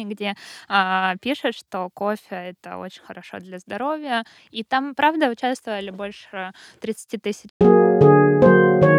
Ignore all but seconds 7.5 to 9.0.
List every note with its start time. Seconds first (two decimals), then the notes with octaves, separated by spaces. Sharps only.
7.61 F#3 A#3 G#4
8.01 D3 G#4
8.42 F#3 A#3 C5
8.82 D#3 C#5